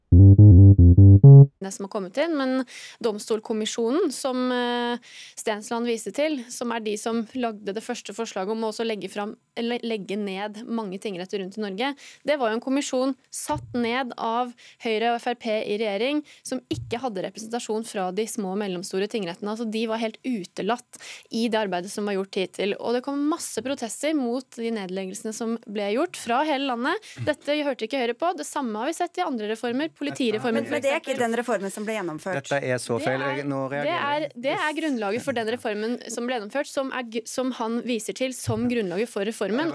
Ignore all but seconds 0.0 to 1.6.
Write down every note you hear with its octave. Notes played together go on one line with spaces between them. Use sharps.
F2
G2
G#2
F2
G2
F2
G2
C#3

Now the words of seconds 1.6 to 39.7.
det som har kommet inn. Men Domstolkommisjonen, som eh, Stensland viste til, som er de som lagde det første forslaget om å også legge, frem, legge ned mange tingretter rundt i Norge, det var jo en kommisjon satt ned av Høyre og Frp i regjering, som ikke hadde representasjon fra de små og mellomstore tingrettene. Altså, de var helt utelatt i det arbeidet som var gjort hittil. Og det kom masse protester mot de nedleggelsene som ble gjort, fra hele landet. Dette hørte ikke Høyre på. Det samme samme har vi sett i andre reformer. Politireformen, Men det er ikke den reformen som ble gjennomført? Dette er så feil. Det er, det er, det er grunnlaget for den reformen som ble gjennomført, som, er, som, han viser til som grunnlaget for reformen.